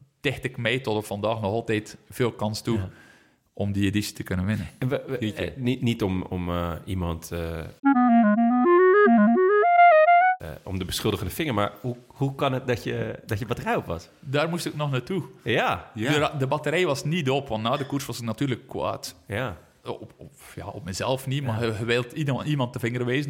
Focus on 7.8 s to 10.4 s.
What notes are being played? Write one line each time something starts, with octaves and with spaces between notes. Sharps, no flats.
C#4
B3
A#3
G#3
A#3
B3
F4
F#4
G#4
A#3
G#3
A#3
F#4
G#4
F5
F5
D#5
F5
F#5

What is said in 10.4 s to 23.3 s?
om de beschuldigende vinger, maar hoe, hoe kan het dat je, dat je batterij op was? Daar moest ik nog naartoe. Ja, Ja. De, de batterij was niet op, want na de koers was ik natuurlijk kwaad. ja. Op, op, ja, op mezelf niet, maar je, je wilt iemand, iemand de vinger wijzen,